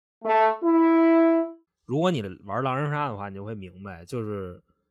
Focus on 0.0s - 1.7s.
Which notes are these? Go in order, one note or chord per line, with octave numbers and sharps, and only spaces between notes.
A3
E4